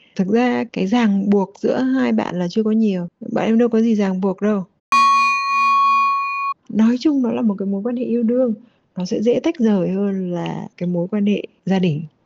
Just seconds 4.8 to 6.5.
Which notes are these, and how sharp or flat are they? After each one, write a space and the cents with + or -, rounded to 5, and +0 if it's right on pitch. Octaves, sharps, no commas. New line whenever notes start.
C#6 +0